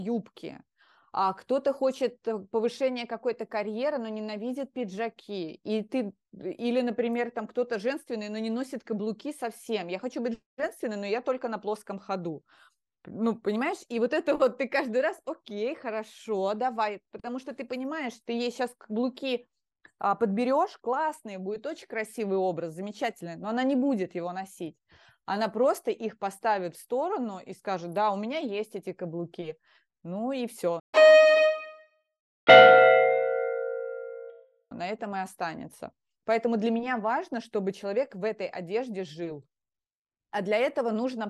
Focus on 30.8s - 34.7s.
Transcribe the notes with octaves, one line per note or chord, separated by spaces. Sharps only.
D#5
A#4 C5 E5 F#5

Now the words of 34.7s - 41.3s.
на этом и останется. Поэтому для меня важно, чтобы человек в этой одежде жил. А для этого нужно